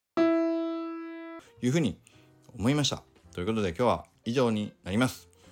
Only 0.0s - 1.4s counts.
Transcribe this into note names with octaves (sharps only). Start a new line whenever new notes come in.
E4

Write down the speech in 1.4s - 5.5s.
いうふうに思いました。ということで今日は以上になります。